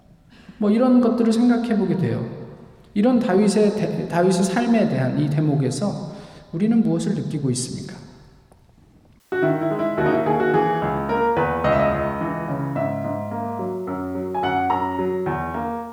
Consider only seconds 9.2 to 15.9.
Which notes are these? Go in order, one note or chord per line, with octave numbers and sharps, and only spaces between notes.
F#4
D#3 E4
E4
G#3
E4
D#2 F#4
D#4
E4
D#2 G#4
F#4
E3 G#4
C#2
A#3 A#4
E2 B4
C#2 D#5
E5
D#5
C#2
E3
C#3
G#2 E5
G#2
A#3
F#3
F#2
F#3
G#5
F#2 F#5
F#2 A#5
F#3
E2
A#3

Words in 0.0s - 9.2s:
뭐 이런 것들을 생각해 보게 돼요. 이런 다윗의 다윗의 삶에 대한 이 대목에서 우리는 무엇을 느끼고 있습니까?